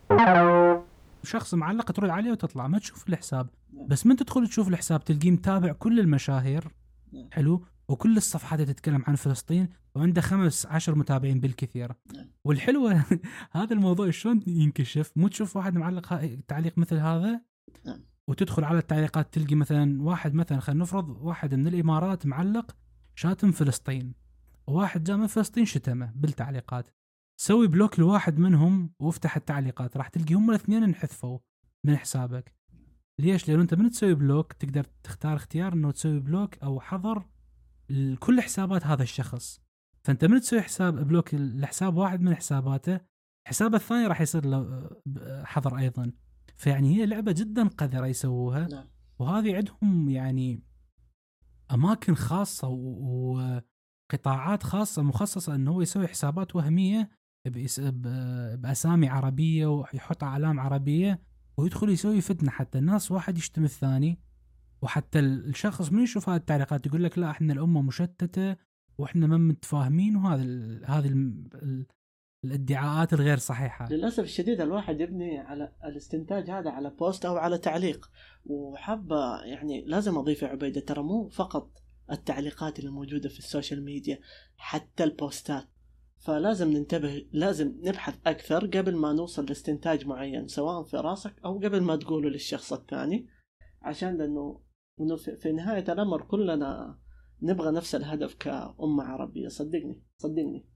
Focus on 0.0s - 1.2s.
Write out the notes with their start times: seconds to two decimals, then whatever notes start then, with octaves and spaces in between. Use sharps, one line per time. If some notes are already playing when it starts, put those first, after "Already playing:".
0.10 G#2
0.18 A#3
0.26 F#3
0.34 F3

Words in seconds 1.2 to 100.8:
شخص معلق ترد عليه وتطلع ما تشوف الحساب نعم. بس من تدخل تشوف الحساب تلقيه متابع كل المشاهير نعم. حلو وكل الصفحات تتكلم عن فلسطين وعنده خمس عشر متابعين بالكثير. والحلوة هذا الموضوع شلون ينكشف؟ مو تشوف واحد معلق تعليق مثل هذا؟ وتدخل على التعليقات تلقي مثلا واحد مثلا خلينا نفرض واحد من الإمارات معلق شاتم فلسطين. وواحد جاء من فلسطين شتمه بالتعليقات. سوي بلوك لواحد منهم وافتح التعليقات. راح تلقي هم الاثنين انحذفوا من حسابك. ليش؟ لأنه أنت من تسوي block تقدر تختار اختيار إنه تسوي block أو حظر كل حسابات هذا الشخص. فأنت من تسوي حساب block لحساب واحد من حساباته حسابه الثاني راح يصير له حظر أيضا. فيعني هي لعبة جدا قذرة يسووها. نعم. وهذه عندهم يعني أماكن خاصة وقطاعات خاصة مخصصة إنه هو يسوي حسابات وهمية بأسامي عربية ويحط أعلام عربية ويدخل يسوي فتنة حتى الناس واحد يشتم الثاني. وحتى الشخص من يشوف هذه التعليقات يقول لك لا إحنا الأمة مشتتة وإحنا ما متفاهمين وهذا هذه الادعاءات الغير صحيحة. للأسف الشديد الواحد يبني على الاستنتاج هذا على post أو على تعليق. وحابة يعني لازم أضيف يا عبيدة ترى مو فقط التعليقات اللي موجودة في ال social media حتى البوستات. فلازم ننتبه لازم نبحث أكثر قبل ما نوصل لاستنتاج معين سواء في راسك أو قبل ما تقوله للشخص الثاني. عشان لأنه في نهاية الأمر كلنا نبغى نفس الهدف كأمة عربية. صدقني صدقني.